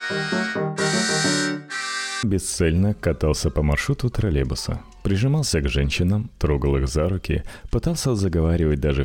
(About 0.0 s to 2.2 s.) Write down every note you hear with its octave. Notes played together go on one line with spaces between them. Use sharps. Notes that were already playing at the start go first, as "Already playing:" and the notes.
Already playing: A#3 F#4 A#4 D#5 F#5
D#3 G3
F#3 A3
D#3 G3
D#3 G3 C4 G4 A#4 F#5
F#3 A3
D#3 G3
D3 F#3
A3 C4 G4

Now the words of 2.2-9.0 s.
бесцельно катался по маршруту троллейбуса, прижимался к женщинам, трогал их за руки, пытался заговаривать даже